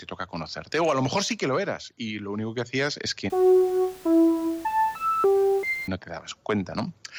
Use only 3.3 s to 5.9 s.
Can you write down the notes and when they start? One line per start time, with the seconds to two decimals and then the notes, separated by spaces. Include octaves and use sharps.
3.32 F#4
4.05 E4
4.65 A5
4.95 E6
5.24 G4
5.63 C7